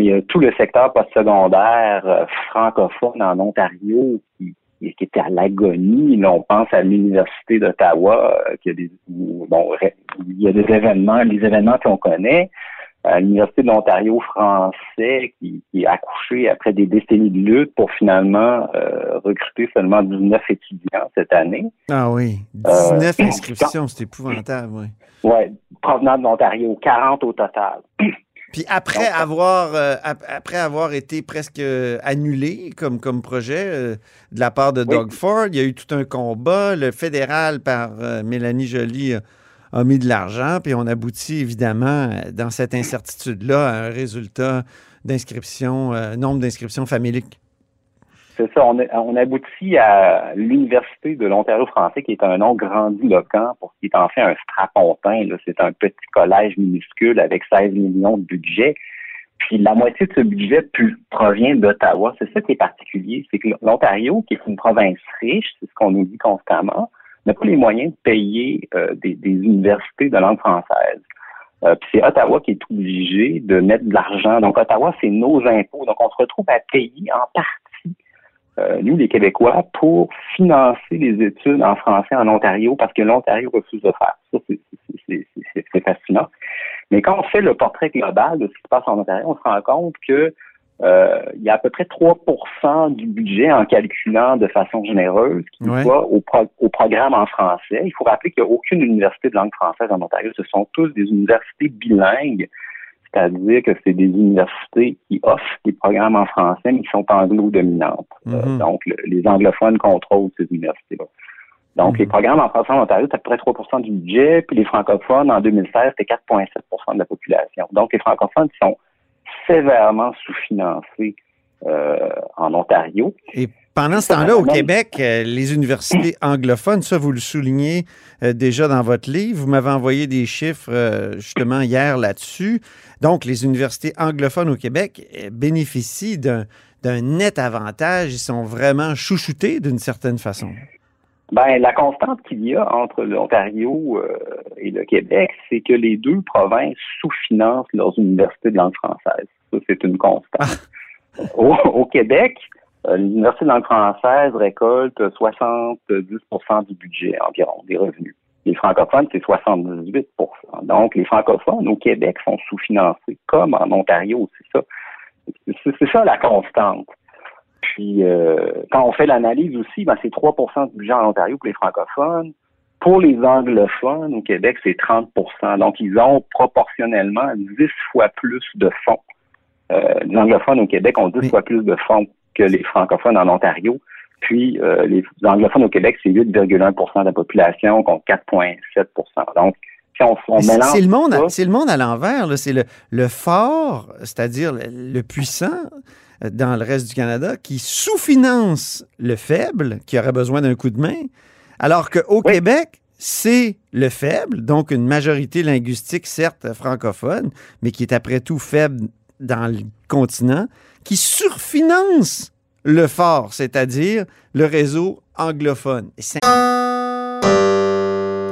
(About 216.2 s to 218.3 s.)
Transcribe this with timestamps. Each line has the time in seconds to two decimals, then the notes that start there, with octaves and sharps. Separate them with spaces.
216.23 B3
217.23 G2